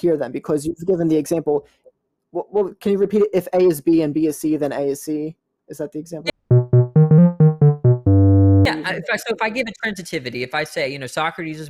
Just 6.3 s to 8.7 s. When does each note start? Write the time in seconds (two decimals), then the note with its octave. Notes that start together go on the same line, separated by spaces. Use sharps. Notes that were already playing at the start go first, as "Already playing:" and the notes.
6.51 B2
6.73 B2
6.96 D#3
7.11 D#3
7.18 F3
7.40 D#3
7.61 D3
7.84 B2
8.06 G2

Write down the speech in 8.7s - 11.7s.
Yeah. If I, so if I give a transitivity, if I say, you know, Socrates is